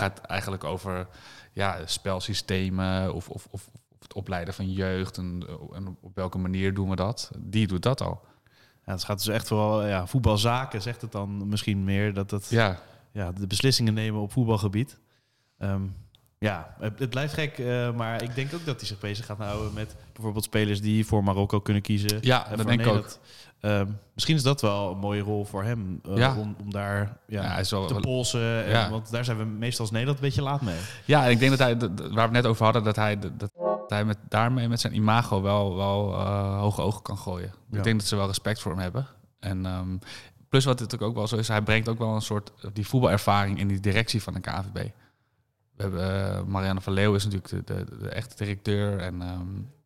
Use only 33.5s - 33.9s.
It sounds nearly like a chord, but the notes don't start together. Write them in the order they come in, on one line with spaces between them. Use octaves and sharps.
F3 G#3 F#4